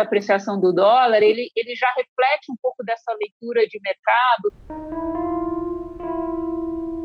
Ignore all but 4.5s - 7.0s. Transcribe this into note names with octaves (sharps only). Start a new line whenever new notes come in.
D#4
E4
F4
F4
E4